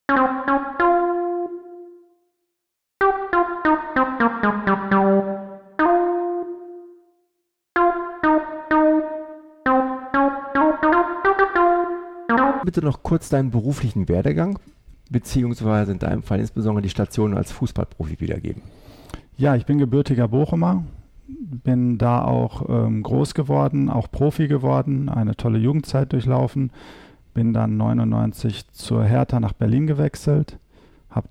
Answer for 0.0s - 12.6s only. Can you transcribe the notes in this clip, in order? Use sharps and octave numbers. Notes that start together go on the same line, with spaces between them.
C#4
C4
C#4
F4
G4
F4
D#4
C4
A#3
G#3
G3
G3
D#4
F4
F4
D#4
D#4
C4
C#4
C#4
D#4
D#4
F4
G4
G4
F4
A#3
C4
C#4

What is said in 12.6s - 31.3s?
bitte noch kurz deinen beruflichen Werdegang, beziehungsweise in deinem Fall insbesondere die Station als Fußballprofi wiedergeben? Ja, ich bin gebürtiger Bochumer, bin da auch ähm, groß geworden, auch Profi geworden, eine tolle Jugendzeit durchlaufen bin dann 99 zur Hertha nach Berlin gewechselt, habe